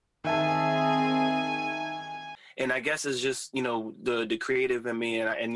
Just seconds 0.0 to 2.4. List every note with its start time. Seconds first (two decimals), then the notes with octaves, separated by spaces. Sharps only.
0.24 D#3 C4 G#4 E5 G#5 A5